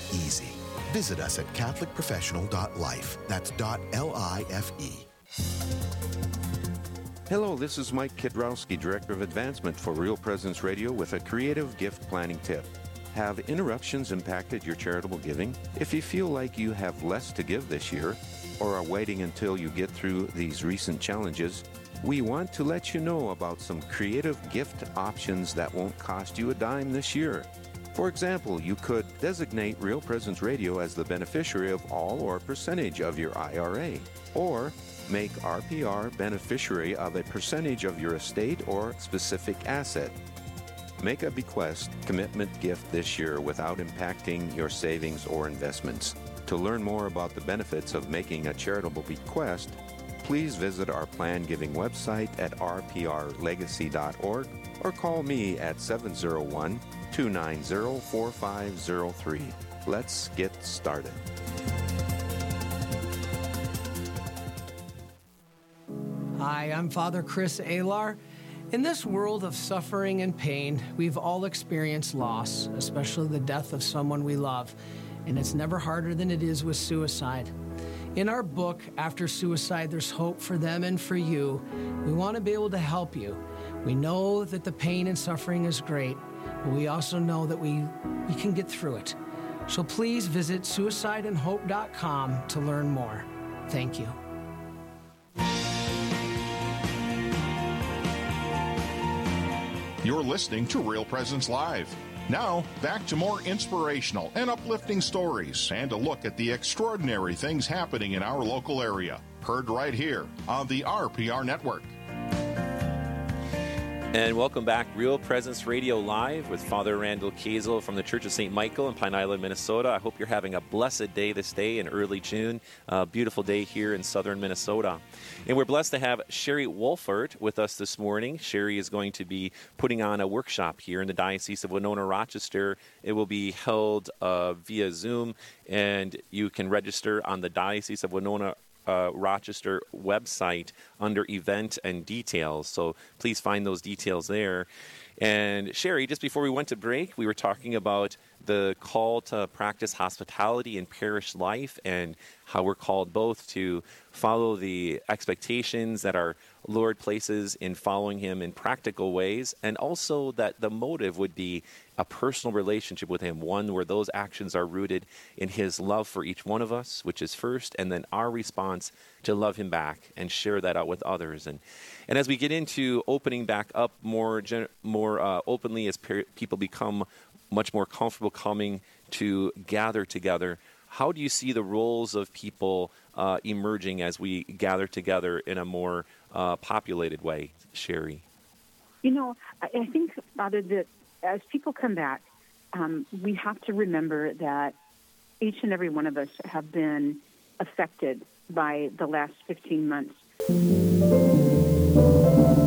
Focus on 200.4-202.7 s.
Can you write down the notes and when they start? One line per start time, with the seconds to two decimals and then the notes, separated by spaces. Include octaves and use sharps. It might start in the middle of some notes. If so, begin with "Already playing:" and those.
Already playing: A4 C5
200.49 F3
200.69 G2
200.91 F3
201.01 D5
201.11 C4 A4 C5
201.33 D3
201.54 E2
201.75 E2
201.95 D3 B4 D5
202.17 E2
202.24 C5 E5
202.37 D3
202.45 E5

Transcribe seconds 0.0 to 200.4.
easy. Visit us at CatholicProfessional.life. That's .L-I-F-E. Hello, this is Mike Kidrowski, Director of Advancement for Real Presence Radio with a creative gift planning tip. Have interruptions impacted your charitable giving? If you feel like you have less to give this year, or are waiting until you get through these recent challenges, we want to let you know about some creative gift options that won't cost you a dime this year. For example, you could designate Real Presence Radio as the beneficiary of all or percentage of your IRA, or make RPR beneficiary of a percentage of your estate or specific asset. Make a bequest commitment gift this year without impacting your savings or investments. To learn more about the benefits of making a charitable bequest, please visit our plan giving website at rprlegacy.org or call me at 701 290 4503. Let's get started. Hi, I'm Father Chris Alar. In this world of suffering and pain, we've all experienced loss, especially the death of someone we love, and it's never harder than it is with suicide. In our book, After Suicide, There's Hope for Them and for You, we want to be able to help you. We know that the pain and suffering is great, but we also know that we, we can get through it. So please visit suicideandhope.com to learn more. Thank you. You're listening to Real Presence Live. Now, back to more inspirational and uplifting stories and a look at the extraordinary things happening in our local area. Heard right here on the RPR Network. And welcome back, Real Presence Radio Live with Father Randall Kazel from the Church of St. Michael in Pine Island, Minnesota. I hope you're having a blessed day this day in early June. Beautiful day here in southern Minnesota. And we're blessed to have Sherry Wolfert with us this morning. Sherry is going to be putting on a workshop here in the Diocese of Winona Rochester. It will be held uh, via Zoom, and you can register on the Diocese of Winona uh, Rochester website under event and details. So please find those details there. And Sherry, just before we went to break, we were talking about the call to practice hospitality in parish life and how we're called both to follow the expectations that our Lord places in following Him in practical ways, and also that the motive would be a personal relationship with Him, one where those actions are rooted in His love for each one of us, which is first, and then our response to love Him back and share that out with others. And and as we get into opening back up more more uh, openly, as people become much more comfortable coming to gather together how do you see the roles of people uh, emerging as we gather together in a more uh, populated way, Sherry? You know, I think, Father, that as people come back, um, we have to remember that each and every one of us have been affected by the last 15 months.